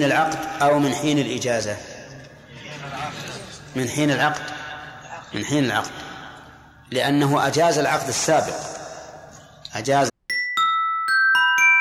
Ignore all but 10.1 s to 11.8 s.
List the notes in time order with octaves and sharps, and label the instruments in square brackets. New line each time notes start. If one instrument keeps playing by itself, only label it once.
[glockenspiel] B6
E6
G6
B5
D7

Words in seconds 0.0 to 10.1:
العقد أو من حين الإجازة؟ من حين العقد. من حين العقد. لأنه أجاز العقد السابق. أجاز